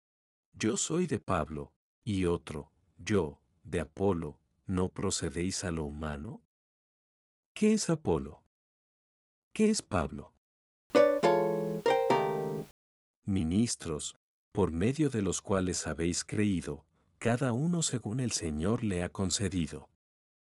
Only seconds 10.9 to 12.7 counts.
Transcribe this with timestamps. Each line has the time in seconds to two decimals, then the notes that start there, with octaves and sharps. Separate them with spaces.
10.95 D4 B4 C#5 D5
11.23 E3 G#3 F4 A4 C#5
11.86 A#4 C5 G5
12.10 C#2 D#3 A3 G4 A#4 A#5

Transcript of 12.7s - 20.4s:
Ministros, por medio de los cuales habéis creído, cada uno según el Señor le ha concedido.